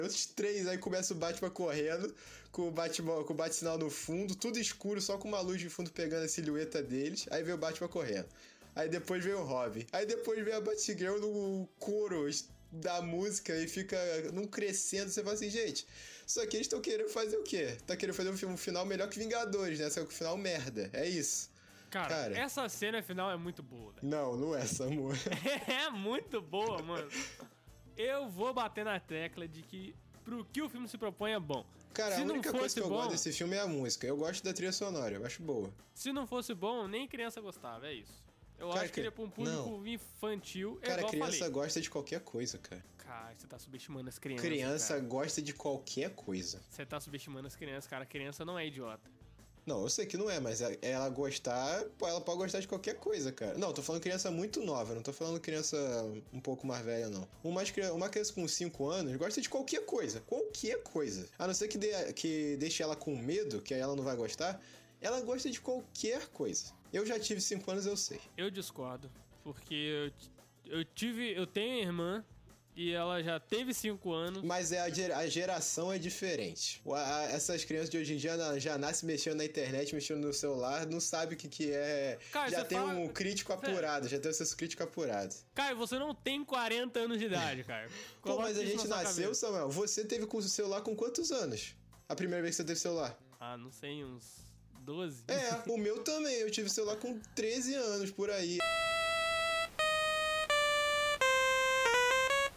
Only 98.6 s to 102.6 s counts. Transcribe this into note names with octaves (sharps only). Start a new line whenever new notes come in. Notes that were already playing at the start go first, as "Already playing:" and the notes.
Already playing: E5
D#5
D5
C5
A#4
B4
C5
C#5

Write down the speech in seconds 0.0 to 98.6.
Os três, aí começa o Batman correndo, com o Batman, com o bate sinal no fundo, tudo escuro, só com uma luz de fundo pegando a silhueta deles. Aí vem o Batman correndo. Aí depois vem o Robin. Aí depois vem a Batgirl no coro da música e fica num crescendo. Você fala assim, gente, isso aqui eles estão querendo fazer o quê? Tá querendo fazer um filme um final melhor que Vingadores, né? Só que o final merda. É isso. Cara, Cara. essa cena final é muito boa, velho. Não, não é, Samuel. É muito boa, mano. Eu vou bater na tecla de que pro que o filme se propõe é bom. Cara, se a única coisa que eu bom, gosto desse filme é a música. Eu gosto da trilha sonora, eu acho boa. Se não fosse bom, nem criança gostava, é isso. Eu Cara, acho que ele é pra um público não. infantil. É Cara, criança falei. gosta de qualquer coisa, cara. Cara, você tá subestimando as crianças. Criança cara. gosta de qualquer coisa. Você tá subestimando as crianças, cara. Criança não é idiota. Não, eu sei que não é, mas é- ela gostar, ela pode gostar de qualquer coisa, cara. Não, tô falando criança muito nova, não tô falando criança um pouco mais velha, não. Uma, cri- uma criança com 5 anos gosta de qualquer coisa, qualquer coisa. A não ser que, dê, que deixe ela com medo, que aí ela não vai gostar, ela gosta de qualquer coisa. Eu já tive 5 anos, eu sei. Eu discordo. Porque eu, eu tive. Eu tenho irmã e ela já teve 5 anos. Mas é a, gera- a geração é diferente. Essas crianças de hoje em dia já nascem mexendo na internet, mexendo no celular, não sabe o que, que é. Cara, já tem fala- um crítico apurado, já tem o senso crítico apurado. Caio, você não tem 40 anos de idade, cara. Pô, mas a gente nasceu, cabeça. Samuel. Você teve com o celular com quantos anos? A primeira vez que você teve celular? Ah, não sei, uns 12? É, o meu também. Eu tive celular com 13 anos por aí.